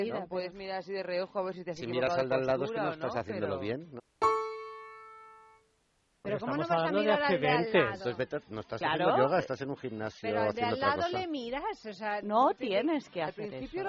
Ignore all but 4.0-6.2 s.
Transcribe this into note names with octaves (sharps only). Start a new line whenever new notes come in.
A4 C#6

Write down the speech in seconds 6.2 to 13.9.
Pero ¿cómo no Estamos vas a hablando de mirar al de al accidentes. lado? No estás haciendo yoga, estás en un gimnasio Pero al de al lado le miras, o sea... No, tienes tienes que Al hacer principio eso.